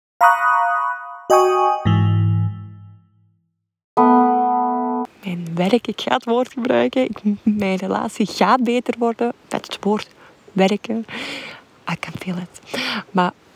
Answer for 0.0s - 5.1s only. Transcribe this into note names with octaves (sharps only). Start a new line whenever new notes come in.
F5 A#5 B5 C#6 D#6 F#6
F#4 D#5 G5 G#5 C#6 D#6
G#2 E3
A3 B3